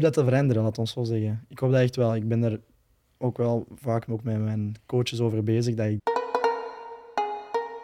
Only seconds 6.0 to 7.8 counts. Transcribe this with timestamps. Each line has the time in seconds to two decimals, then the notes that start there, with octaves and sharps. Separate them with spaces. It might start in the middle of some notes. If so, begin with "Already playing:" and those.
6.07 A#4
6.16 B4
6.35 B4
6.44 A#4
7.18 G#4
7.54 A#4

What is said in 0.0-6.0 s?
dat te veranderen, laat ons zo zeggen. Ik hoop dat echt wel. Ik ben er ook wel vaak ook met mijn coaches over bezig, dat ik